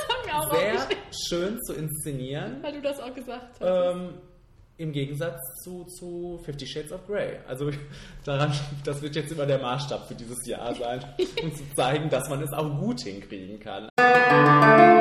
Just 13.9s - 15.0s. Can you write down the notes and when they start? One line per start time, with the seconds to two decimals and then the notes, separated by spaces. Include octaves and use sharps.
13.98 B3
14.15 B3
14.30 D3
14.46 D3
14.62 A3
14.78 F4